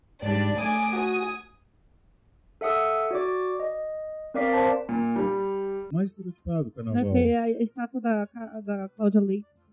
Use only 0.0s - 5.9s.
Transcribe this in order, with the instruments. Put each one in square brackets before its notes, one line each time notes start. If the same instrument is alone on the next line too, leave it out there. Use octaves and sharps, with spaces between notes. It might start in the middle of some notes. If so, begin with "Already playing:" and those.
[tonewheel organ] G#2 [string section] G3 D4 D5
[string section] A3 G#5 D6 [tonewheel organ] D#6
[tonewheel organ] F#4 [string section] G#5 D#6
[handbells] A4 E5 F#5 D#6 E6
F#4 D5 D6
D#5
C4 A#4 D5 F5 D6 B6
C5 D5 A5
[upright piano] A#2
G3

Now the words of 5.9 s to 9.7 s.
mais estereotipado do carnaval, Vai ter a estátua da, da Cláudia Leite.